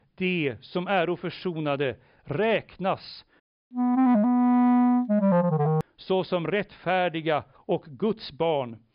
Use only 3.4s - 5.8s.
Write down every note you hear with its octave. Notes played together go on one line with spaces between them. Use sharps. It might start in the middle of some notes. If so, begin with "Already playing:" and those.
B3
C4
B3
G#3
B3
G#3
G3
F3
F3
D#3
D3
D#3